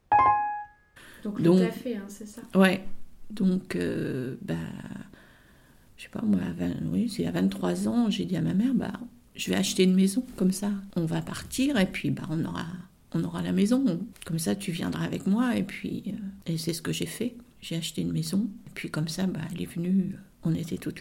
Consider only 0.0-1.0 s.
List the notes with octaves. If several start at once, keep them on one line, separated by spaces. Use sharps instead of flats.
G#5
C6
G#5